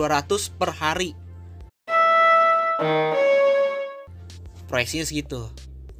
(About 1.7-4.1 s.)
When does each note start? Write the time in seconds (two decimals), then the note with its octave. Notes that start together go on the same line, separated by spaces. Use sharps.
1.89 E5
2.80 D#3
3.15 C#5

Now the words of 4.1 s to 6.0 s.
Proyeksinya segitu.